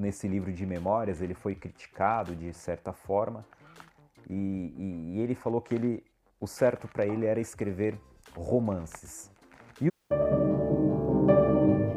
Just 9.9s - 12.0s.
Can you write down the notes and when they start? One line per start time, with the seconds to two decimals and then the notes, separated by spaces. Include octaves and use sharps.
10.10 D2 D5
10.21 D#5
10.30 C3 D#3 G3 D5
10.50 D2
10.70 C3 D#3 G3
10.89 D2
11.08 C3 D#3 G3
11.28 D2 D5
11.48 C3 D#3 G3
11.67 G#1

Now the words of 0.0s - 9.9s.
nesse livro de memórias, ele foi criticado de certa forma, e, e, e ele falou que ele, o certo para ele era escrever romances. E,